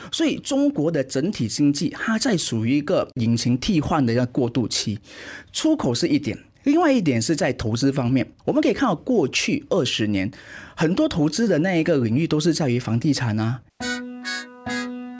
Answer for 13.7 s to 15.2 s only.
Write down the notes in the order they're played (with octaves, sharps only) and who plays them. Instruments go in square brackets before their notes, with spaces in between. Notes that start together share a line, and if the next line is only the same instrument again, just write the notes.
[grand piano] B3 [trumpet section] D#4 B4 F#5
[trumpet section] B3 D#4 F#4 C#5
[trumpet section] G#3 C#4 G#4 [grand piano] B3